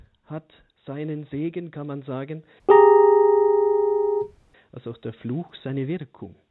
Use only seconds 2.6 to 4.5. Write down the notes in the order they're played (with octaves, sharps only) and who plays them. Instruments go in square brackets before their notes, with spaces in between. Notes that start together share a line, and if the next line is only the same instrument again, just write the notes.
[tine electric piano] G4 G#4 A#5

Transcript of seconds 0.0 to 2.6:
hat seinen Segen, kann man sagen,